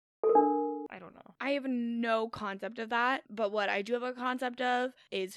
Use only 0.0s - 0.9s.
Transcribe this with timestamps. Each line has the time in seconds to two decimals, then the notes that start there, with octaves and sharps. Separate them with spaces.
0.24 A4
0.29 A#4
0.35 D4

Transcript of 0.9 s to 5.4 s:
I don't know. I have no concept of that, but what I do have a concept of is